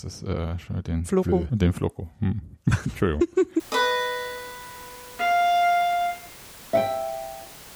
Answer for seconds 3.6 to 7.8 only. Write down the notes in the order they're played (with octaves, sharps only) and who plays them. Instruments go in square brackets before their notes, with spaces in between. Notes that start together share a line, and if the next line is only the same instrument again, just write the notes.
[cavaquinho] B4 D#5
[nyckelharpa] F5
[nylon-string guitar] E5 F#5 G5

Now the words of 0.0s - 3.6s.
Das, äh, den Floko. Den Floko. Hm. Entschuldigung.